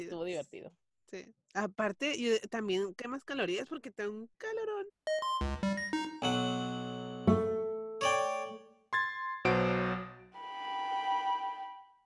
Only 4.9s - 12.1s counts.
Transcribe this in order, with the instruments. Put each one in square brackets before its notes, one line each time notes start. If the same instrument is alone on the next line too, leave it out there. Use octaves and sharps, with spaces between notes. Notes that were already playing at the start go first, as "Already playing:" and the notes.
[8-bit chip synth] D#5
C6
C#2
G3
A#6
D#4
[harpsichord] B1 F#3 F#5
[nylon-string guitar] A3
[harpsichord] C#5 D5 G5
[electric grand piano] C6 G#6 A6
B1 B2 F#3 C5 F#5 D7
[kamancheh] G5 B5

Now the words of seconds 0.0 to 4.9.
estuvo divertido. Sí. Aparte, y también quemas calorías porque te da un calorón.